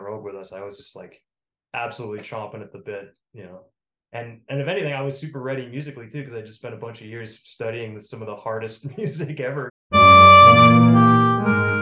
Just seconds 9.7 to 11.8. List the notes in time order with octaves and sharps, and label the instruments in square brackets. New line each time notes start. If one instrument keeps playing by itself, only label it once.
[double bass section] F#2 G#3 [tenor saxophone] D5
[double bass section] A#2 E3 A#3
[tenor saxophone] G4
[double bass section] G#2 G#3 [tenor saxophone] A#4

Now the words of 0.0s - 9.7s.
road with us?" I was just like, absolutely chomping at the bit, you know. And and if anything, I was super ready musically too because I just spent a bunch of years studying some of the hardest music ever.